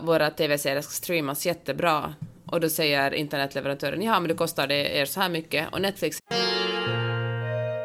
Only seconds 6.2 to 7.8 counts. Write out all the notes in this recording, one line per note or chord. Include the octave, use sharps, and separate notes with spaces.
F#3 A#3 F4 G#4 A4
A#2 C5
D#5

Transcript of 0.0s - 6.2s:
våra tv-serier ska streamas jättebra. Och då säger internetleverantören ja men det kostar det er så här mycket och Netflix